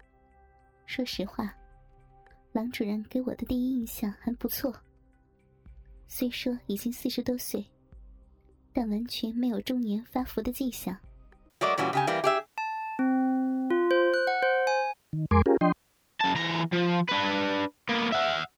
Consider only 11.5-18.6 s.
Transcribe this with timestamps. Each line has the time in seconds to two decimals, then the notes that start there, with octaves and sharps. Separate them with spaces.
11.61 F#3 G#3 A3 F#4 A#4 D5
11.78 A#2 E3 G3 C#4 F#4
11.93 C#3 G4 G#5
12.07 E3 G3 A#3
12.24 G4 G#4 E5
12.58 A5
12.99 C4
13.71 F4
13.91 C5
14.14 F#6
14.27 F#5
14.43 C5
14.67 G#5
15.13 D#3
15.31 F2 G#3 A#4 G#5 C6 D6
15.46 C#4 F4 G4 G#4 A#4
15.61 F3 D4 D#5 G5 C6
16.21 F#2 A5
16.36 E2 A#5
16.73 F3
17.09 D4 B4
17.89 A#3 B3
18.12 E5 F#5